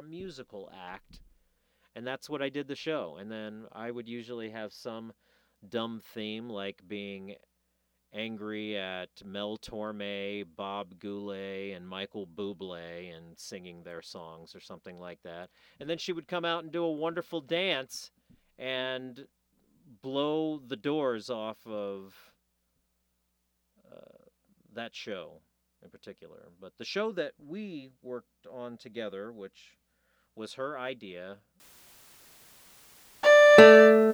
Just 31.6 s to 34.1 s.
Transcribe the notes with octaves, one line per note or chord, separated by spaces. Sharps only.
D5
A3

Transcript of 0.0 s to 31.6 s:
musical act. And that's what I did the show. And then I would usually have some dumb theme like being angry at Mel Torme, Bob Goulet, and Michael Bublé and singing their songs or something like that. And then she would come out and do a wonderful dance and blow the doors off of uh, that show in particular. But the show that we worked on together, which was her idea,